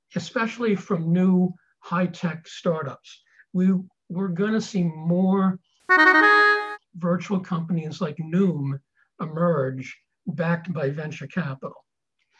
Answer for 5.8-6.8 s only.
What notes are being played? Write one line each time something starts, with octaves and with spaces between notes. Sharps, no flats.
F#4
D#4
F#4
D#4
G#4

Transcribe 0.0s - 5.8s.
especially from new high tech startups, we, we're going to see more